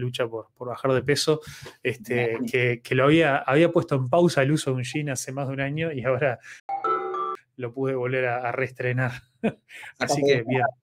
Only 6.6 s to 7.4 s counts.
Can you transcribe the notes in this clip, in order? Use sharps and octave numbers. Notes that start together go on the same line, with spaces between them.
G5
F#4 A4 C5 E6
D6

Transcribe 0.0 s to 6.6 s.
lucha por, bajar de peso, este, que, lo había, había puesto en pausa el uso de un jean hace más de un año y ahora